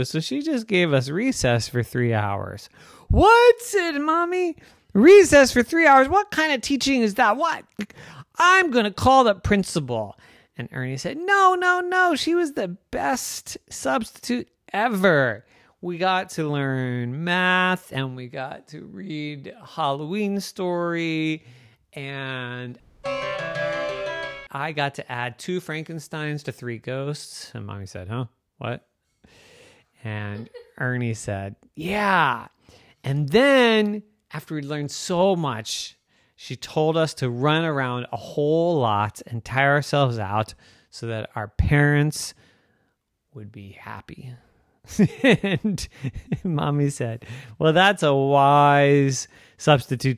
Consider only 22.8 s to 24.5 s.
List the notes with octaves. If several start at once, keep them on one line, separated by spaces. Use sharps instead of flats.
C4 C#5
G3
E3
E3 D5
C4
G3
E4
C#4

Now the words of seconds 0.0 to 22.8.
so she just gave us recess for three hours. What? said Mommy. Recess for three hours? What kind of teaching is that? What? I'm going to call the principal. And Ernie said, No, no, no. She was the best substitute ever. We got to learn math and we got to read Halloween story. And